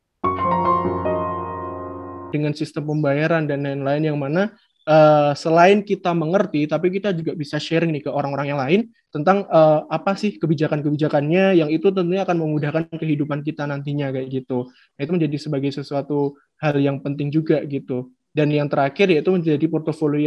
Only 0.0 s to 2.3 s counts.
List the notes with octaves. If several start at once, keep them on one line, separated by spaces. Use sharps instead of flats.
F#2 C#6
C6
F3
A#5
F3 C6
F#2
F#2 D#5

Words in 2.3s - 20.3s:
dengan sistem pembayaran dan lain-lain yang mana uh, selain kita mengerti, tapi kita juga bisa sharing nih ke orang-orang yang lain tentang uh, apa sih kebijakan-kebijakannya yang itu tentunya akan memudahkan kehidupan kita nantinya kayak gitu. Nah, itu menjadi sebagai sesuatu hal yang penting juga gitu. Dan yang terakhir yaitu menjadi portofolio